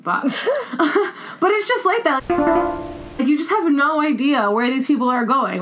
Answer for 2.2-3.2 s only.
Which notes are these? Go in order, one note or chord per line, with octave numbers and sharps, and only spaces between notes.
F4
D4
E4
F4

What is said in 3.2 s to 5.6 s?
Like you just have no idea where these people are going.